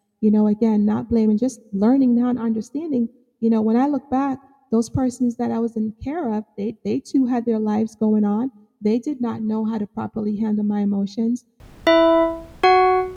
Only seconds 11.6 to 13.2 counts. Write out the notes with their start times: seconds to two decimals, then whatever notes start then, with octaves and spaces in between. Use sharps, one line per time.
11.87 E4 E5
12.63 F#4 F#5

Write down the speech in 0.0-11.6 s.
you know, again, not blaming, just learning now and understanding. You know, when I look back, those persons that I was in care of, they, they too had their lives going on. They did not know how to properly handle my emotions.